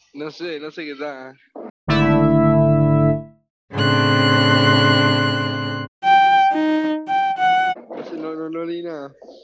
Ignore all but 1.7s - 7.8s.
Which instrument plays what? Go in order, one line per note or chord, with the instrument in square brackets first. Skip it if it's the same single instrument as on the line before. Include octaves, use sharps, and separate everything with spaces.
[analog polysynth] G#1 D3 A3 E4 E5
[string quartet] A2 C#3 C4 D4 C6 F#6
[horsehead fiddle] G5
D#4
G5
F#5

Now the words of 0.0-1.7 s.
Não sei, não sei que está.